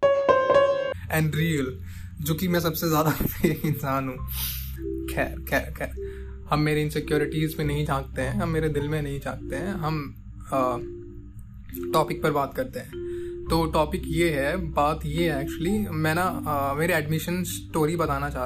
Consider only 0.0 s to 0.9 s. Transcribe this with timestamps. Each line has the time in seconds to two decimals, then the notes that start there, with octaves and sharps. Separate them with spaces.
0.03 C#5
0.29 C5
0.50 C5
0.54 C#5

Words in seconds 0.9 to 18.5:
and real जो कि मैं सबसे ज़्यादा इंसान हूँ। खैर खैर खैर. हम मेरे इनसिक्योरिटीज में नहीं झांकते हैं, हम मेरे दिल में नहीं झांकते हैं, हम टॉपिक पर बात करते हैं। तो टॉपिक ये है बात ये है एक्चुअली मैं ना मेरे एडमिशन स्टोरी बताना चाह